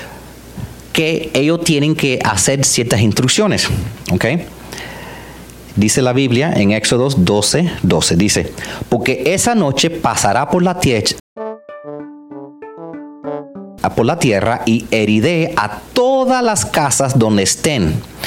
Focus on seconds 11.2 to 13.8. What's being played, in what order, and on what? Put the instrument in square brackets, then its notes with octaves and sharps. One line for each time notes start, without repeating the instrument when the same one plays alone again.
[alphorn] A3 [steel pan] D5
[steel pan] D5
[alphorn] D3
[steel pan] D4
[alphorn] C#3 [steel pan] D4
[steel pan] A4
[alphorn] E3
[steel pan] D4
[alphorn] D3 [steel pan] C#4
[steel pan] G3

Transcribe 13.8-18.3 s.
tierra y heriré a todas las casas donde estén.